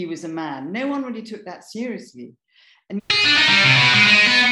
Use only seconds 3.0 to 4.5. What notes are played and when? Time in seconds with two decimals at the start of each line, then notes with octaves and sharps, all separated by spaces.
3.11 G#4
3.25 D4
3.38 D#4
3.49 G3
3.64 C3
3.77 B2
3.94 G#3
4.08 G#3
4.27 B3